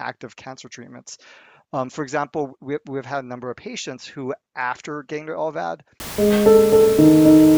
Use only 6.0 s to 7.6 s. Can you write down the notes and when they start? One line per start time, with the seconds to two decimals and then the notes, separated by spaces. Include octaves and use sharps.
6.18 G#3
6.46 A4
6.72 A4
6.98 D#3
7.25 D#4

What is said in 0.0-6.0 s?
active cancer treatments? Um, for example, we, we've had a number of patients who, after getting their LVAD,